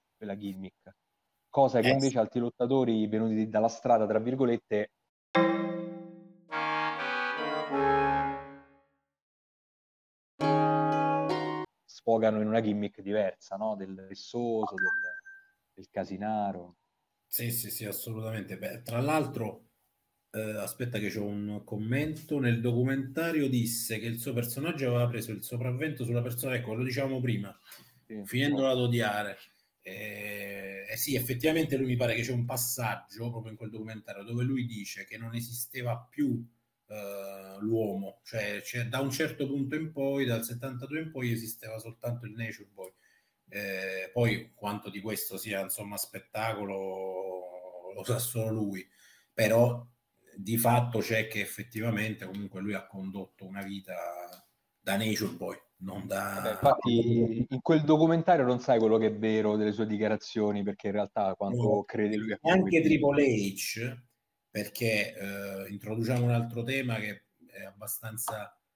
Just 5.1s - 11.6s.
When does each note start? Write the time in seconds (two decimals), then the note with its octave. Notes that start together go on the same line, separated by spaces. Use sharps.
5.35 F3 G3 E4 C5 G5
6.51 D#3 A#3 C#4
6.98 B3 C#4 G4
7.37 D3 D#3 A#3 B5
7.72 D2 C#4 G#4 A4 G#5
10.41 D#3 C#4 G#4
10.92 B4
11.29 F#4 A#5 C6